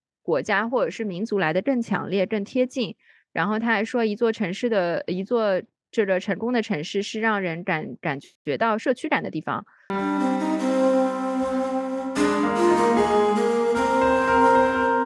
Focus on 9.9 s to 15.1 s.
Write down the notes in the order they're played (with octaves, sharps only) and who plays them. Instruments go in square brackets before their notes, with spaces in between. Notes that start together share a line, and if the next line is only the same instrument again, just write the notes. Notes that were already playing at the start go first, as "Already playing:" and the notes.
Already playing: [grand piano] G3
[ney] D4
C4
D#4
C4
[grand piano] G#3 [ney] D4
[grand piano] A#3
[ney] F4
[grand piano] D#4
[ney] A#3
[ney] G#3 [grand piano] G#4
[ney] A#3
[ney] C4 [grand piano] A#4
[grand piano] C5
A#4
C5
A#4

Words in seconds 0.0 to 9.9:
国家或者是民族来的更强烈、更贴近。然后他还说，一座城市的一座这个成功的城市是让人感感觉到社区感的地方。